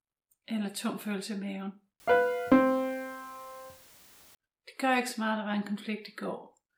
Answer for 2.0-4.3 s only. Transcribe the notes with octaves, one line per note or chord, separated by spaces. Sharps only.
B4 F5
C4